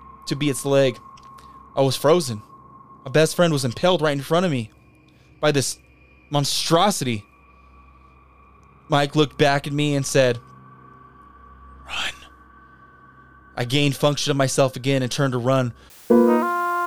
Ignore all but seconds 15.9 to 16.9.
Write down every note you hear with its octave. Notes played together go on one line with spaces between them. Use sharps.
A#3 F4 B4
D#4
F4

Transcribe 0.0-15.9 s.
to be its leg. I was frozen. My best friend was impaled right in front of me by this monstrosity. Mike looked back at me and said, Run. I gained function of myself again and turned to run,